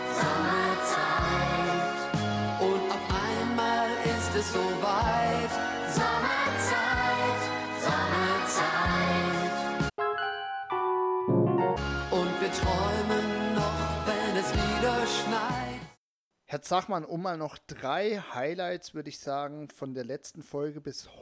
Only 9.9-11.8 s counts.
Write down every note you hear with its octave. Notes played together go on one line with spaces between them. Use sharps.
G#4 F5 C6 E6 G#6
G5 F#6
F#4 A5 B5 D6
A#2 C#3 F3 F#3 G#3
F4 F#4
A#4 C#5 F5 F#5 A5 A#5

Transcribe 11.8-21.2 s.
Und wir träumen wieder. Herr Zachmann, um mal noch drei Highlights, würde ich sagen, von der letzten Folge bis